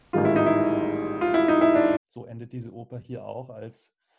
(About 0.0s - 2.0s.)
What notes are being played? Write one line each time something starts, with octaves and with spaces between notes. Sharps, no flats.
A1 G#2 D#3 G3 F4
E4
D#4
E4
F4
E4
D#4
E4
D4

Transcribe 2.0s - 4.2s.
So endet diese Oper hier auch als,